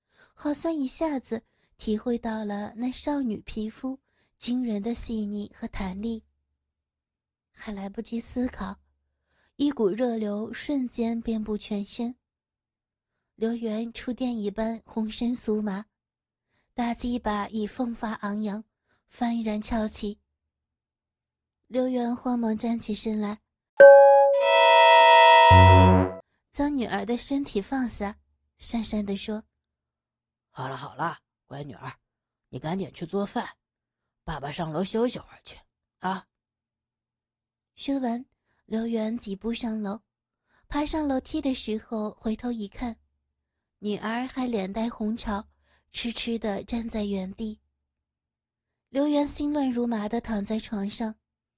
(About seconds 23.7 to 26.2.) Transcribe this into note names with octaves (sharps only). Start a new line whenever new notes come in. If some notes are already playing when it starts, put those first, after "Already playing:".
C#5 G#5
B4 E5 A#5
F#2